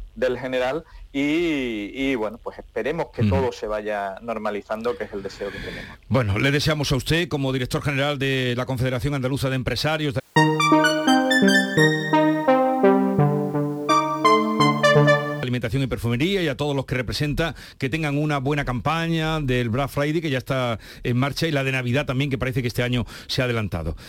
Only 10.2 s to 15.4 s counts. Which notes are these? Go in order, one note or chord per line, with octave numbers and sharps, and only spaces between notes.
D#3 A#5
D6
D#4
F#6
C4 G6
A6
G3
G6
A6
D#3 A#6
D#4
C4
G3
D3
D3
D#4 D6
A3 C6
D3 C6
D5
D3
D5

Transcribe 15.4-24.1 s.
Alimentación y Perfumería y a todos los que representa que tengan una buena campaña del Black Friday que ya está en marcha y la de Navidad también que parece que este año se ha adelantado.